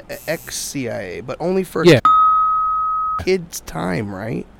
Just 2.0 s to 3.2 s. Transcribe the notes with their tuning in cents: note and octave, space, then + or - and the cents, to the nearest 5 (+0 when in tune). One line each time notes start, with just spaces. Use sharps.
D#6 +35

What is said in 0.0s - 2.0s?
ex CIA, but only for Yeah.